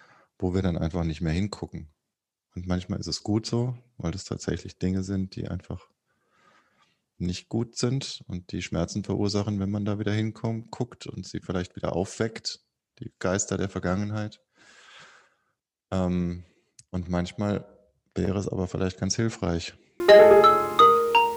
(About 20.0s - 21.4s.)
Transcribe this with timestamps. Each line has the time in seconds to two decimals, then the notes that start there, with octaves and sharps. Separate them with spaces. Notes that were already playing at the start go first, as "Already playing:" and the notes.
Already playing: F4
20.08 G#4 D#5
20.19 A4
20.31 G#4
20.44 E6
20.79 A#4 D#6
21.15 A#5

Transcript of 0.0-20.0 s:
wo wir dann einfach nicht mehr hingucken. Und manchmal ist es gut so, weil das tatsächlich Dinge sind, die einfach nicht gut sind und die Schmerzen verursachen, wenn man da wieder hinkommt, guckt und sie vielleicht wieder aufweckt, die Geister der Vergangenheit. Ähm, und manchmal wäre es aber vielleicht ganz hilfreich.